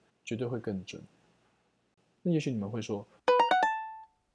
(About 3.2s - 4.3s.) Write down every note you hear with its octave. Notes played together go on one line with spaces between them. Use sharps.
B4
A#5
F#5
A5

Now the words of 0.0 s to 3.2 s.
绝对会更准。那也许你们会说，